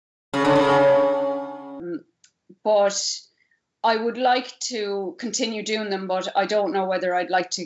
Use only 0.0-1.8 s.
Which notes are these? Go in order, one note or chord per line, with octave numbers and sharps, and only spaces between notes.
C#3
D3
C#3